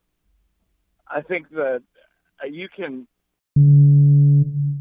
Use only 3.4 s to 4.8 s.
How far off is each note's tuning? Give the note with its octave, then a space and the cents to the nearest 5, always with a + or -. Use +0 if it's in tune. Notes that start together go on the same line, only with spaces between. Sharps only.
D3 -40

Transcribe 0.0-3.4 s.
I think that you can.